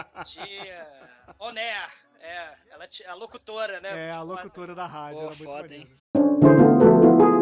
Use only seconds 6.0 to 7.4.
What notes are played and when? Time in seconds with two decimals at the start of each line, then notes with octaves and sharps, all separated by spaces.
6.15 C#4 D4 C5
6.42 D3 E3 C#4 E4 G#4 C5
6.57 D3 A3 B3 F4
6.80 F3 A3 F#4 A4 B4
7.02 B3 E4 F4
7.20 G#4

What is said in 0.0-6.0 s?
Tinha. Oner. É, ela tinha, a locutora, né? É, a locutora da rádio, Pô, era muito foda, maneiro.